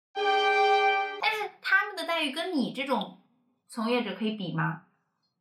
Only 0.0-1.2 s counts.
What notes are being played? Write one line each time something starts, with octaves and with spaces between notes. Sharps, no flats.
D4 G4 G#4 G5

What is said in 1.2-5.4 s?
但是他们的待遇跟你这种从业者可以比吗？